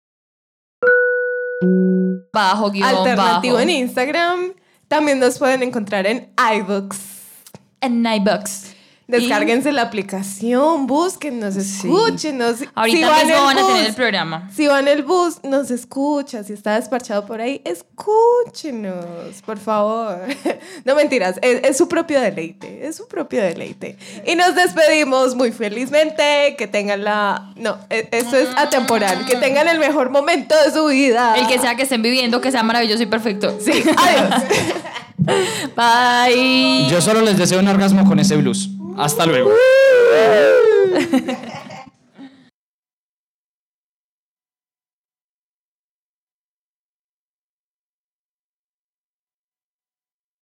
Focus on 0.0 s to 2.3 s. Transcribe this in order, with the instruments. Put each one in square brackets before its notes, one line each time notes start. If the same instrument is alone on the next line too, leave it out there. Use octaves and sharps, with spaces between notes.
[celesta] B4 F#6
[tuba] F#3